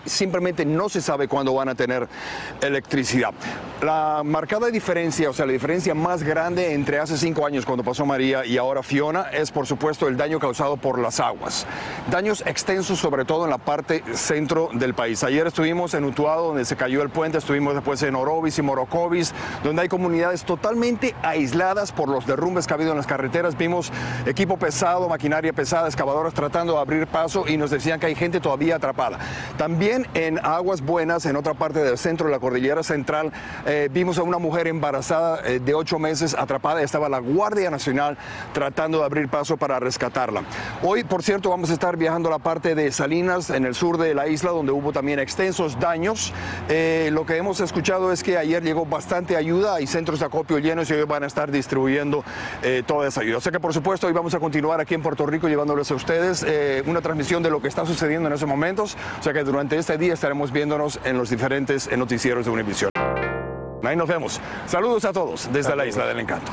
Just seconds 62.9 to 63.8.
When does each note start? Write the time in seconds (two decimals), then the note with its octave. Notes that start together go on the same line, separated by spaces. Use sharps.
62.95 C2 C3 F3 G4 C5
63.16 G4
63.22 F4 A#4